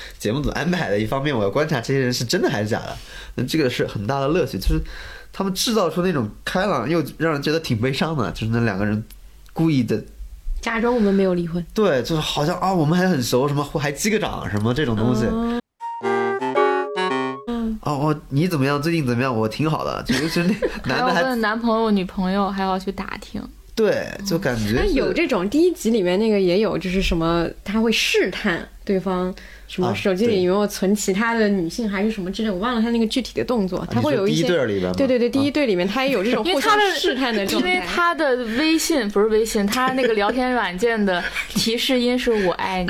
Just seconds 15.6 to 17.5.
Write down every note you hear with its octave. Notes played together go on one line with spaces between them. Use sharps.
A#5
A#2 G4
C3 A5
C#4 F#4 G#4 D5
F#3 C#6
C3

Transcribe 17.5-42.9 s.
哦，我你怎么样？最近怎么样？我挺好的，就是那还要男的还问男朋友、女朋友，还要去打听。对，就感觉嗯有这种第一集里面那个也有，就是什么他会试探对方什么啊手机里有没有存其他的女性还是什么之类，我忘了他那个具体的动作，他会有一些对儿里边吗对对对，第一啊对里面他也有这种互相试探的状因为。他的微信不是微信，他那个聊天软件的提示音是我爱你。